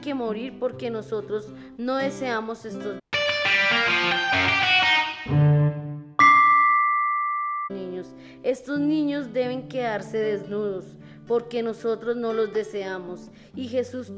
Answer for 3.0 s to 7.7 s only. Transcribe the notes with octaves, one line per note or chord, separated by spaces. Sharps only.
D5
D5
G3
A#3
F3
G5
F#2
G4
F#4
D#4
D3
D6 B6 C7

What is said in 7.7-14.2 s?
niños. Estos niños deben quedarse desnudos porque nosotros no los deseamos. Y Jesús